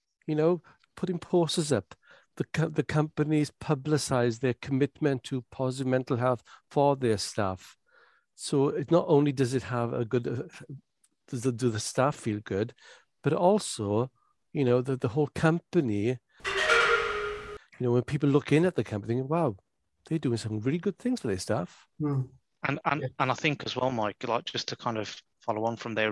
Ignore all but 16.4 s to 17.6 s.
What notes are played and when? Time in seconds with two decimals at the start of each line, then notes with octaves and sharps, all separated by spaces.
16.45 G4
16.57 D#5
16.69 A#4
16.80 G#4